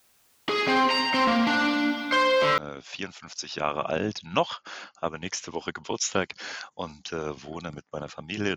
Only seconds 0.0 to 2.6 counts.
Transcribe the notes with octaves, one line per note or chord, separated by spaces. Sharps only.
G#4
C4
A#5
C4
A#3
D4
C5
D3